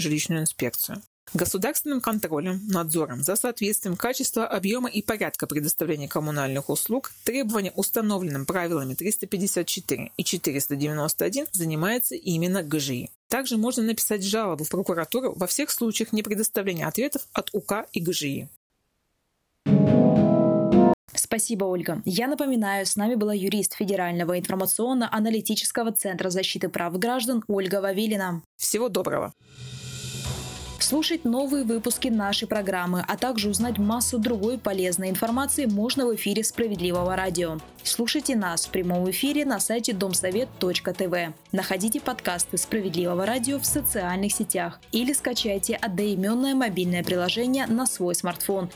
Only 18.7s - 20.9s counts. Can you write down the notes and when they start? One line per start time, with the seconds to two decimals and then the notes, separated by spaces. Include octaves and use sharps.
19.66 D3 E3 G3 G#3 C#4
19.87 C3 A3 B3 C4
20.16 G#3 E4
20.72 G3 A3 B3 D#4 F4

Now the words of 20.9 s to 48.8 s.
Спасибо, Ольга. Я напоминаю, с нами была юрист Федерального информационно-аналитического центра защиты прав граждан Ольга Вавилина. Всего доброго слушать новые выпуски нашей программы, а также узнать массу другой полезной информации можно в эфире «Справедливого радио». Слушайте нас в прямом эфире на сайте домсовет.тв. Находите подкасты «Справедливого радио» в социальных сетях или скачайте одноименное мобильное приложение на свой смартфон